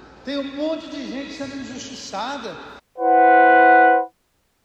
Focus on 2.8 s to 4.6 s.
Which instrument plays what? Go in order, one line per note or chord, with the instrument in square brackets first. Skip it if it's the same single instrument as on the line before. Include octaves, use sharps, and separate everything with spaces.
[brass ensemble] E4 B4 C5 F#5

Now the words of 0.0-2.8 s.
tem um monte de gente sendo injustiçada.